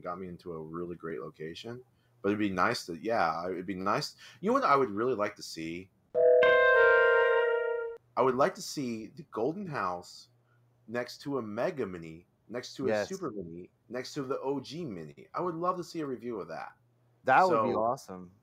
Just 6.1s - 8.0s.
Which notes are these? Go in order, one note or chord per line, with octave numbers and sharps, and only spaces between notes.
B4 D#5 E5
C5
A#4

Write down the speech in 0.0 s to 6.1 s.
got me into a really great location. But it'd be nice to, yeah, it'd be nice. You know what I would really like to see?